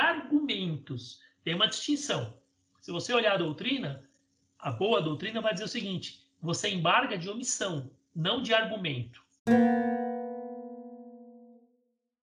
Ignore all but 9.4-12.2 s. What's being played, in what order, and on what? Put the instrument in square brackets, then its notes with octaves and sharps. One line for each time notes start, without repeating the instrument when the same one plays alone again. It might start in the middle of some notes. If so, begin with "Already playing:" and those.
[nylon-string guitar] A#3 B3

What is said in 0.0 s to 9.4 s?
argumentos. Tem uma distinção. Se você olhar a doutrina, A boa doutrina vai dizer o seguinte: você embarga de omissão, não de argumento.